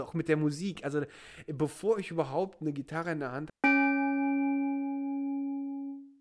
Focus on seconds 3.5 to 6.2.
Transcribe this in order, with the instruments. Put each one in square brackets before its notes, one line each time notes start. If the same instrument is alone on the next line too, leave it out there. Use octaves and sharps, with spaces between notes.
[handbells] C#4 D7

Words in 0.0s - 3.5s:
auch mit der Musik. Also, bevor ich überhaupt eine Gitarre in der Hand